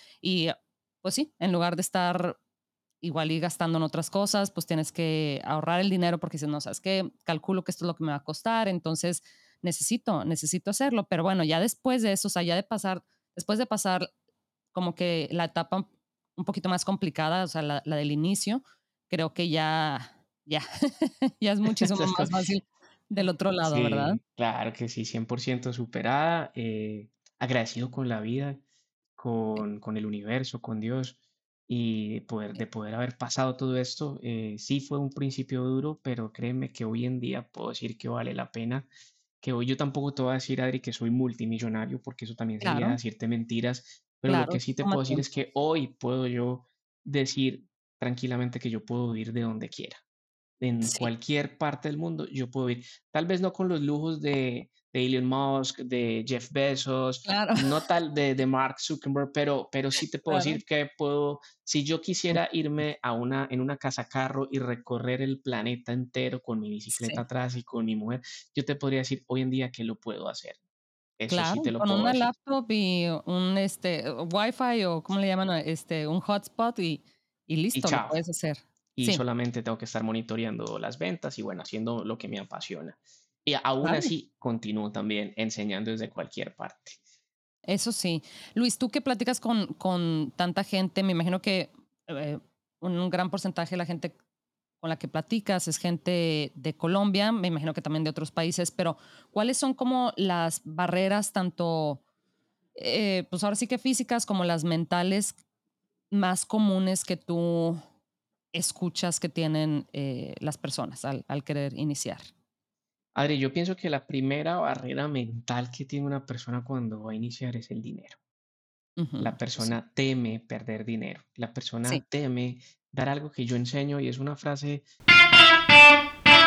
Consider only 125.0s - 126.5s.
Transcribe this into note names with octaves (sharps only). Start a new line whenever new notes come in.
F4
F4
E4
D4
D4
E4